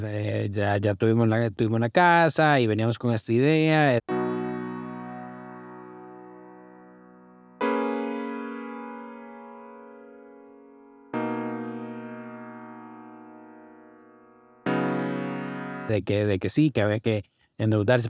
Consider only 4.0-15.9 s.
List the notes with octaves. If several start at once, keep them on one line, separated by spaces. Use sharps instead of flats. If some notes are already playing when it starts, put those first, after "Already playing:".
B2 F#3 B3 D#4 F#4
A#3 C#4 G#4 B4
B2 A#3 D#4
C#3 F#3 B3 D#4